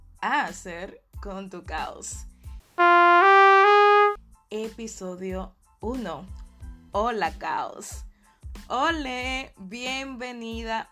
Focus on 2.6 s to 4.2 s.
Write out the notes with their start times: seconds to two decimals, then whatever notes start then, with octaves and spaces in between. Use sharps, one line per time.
2.79 F4
3.22 G4
3.64 G#4